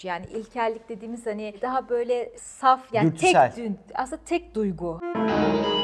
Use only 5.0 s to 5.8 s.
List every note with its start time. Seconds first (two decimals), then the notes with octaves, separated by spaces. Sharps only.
5.01 F4
5.15 A3 E4
5.29 D2 G#3 D#4
5.42 F#3 A#4
5.64 G#4 B5